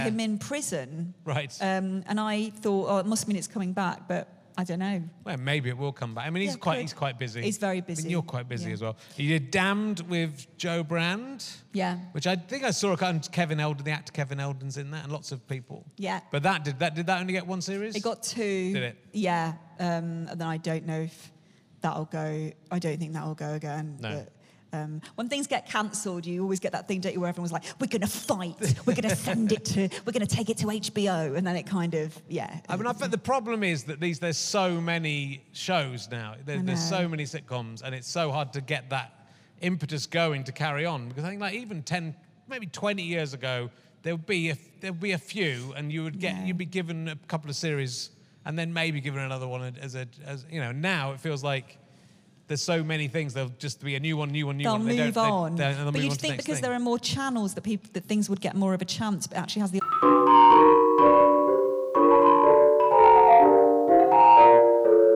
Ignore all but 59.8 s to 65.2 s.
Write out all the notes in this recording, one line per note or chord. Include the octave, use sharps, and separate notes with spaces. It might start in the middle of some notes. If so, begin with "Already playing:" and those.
E6
D#6
D4 F#4 B4 C6 D6
A#5 C6
D#4 F#4 A#4 B5 C#6
D4 F#4 B4 D5 B5 C#6
G4 C5
D4 F4 A#4 C#5 B5 C#6
A5 B5
C6
A5 B5
F#4 A4 D5
B5
F#4 A4 C5 G#5 A#5
G5 A5
F#5
F5 G5
D4 G4 A#4 D5
E4 G4 C5 F5
F#5
G#5 A#5
G#5 A#5
F4 A#4 D5
F4 A4 C#5